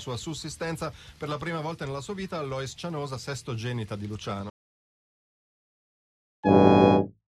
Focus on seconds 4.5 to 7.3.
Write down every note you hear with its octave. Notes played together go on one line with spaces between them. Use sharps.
A1 G2 B2 G#5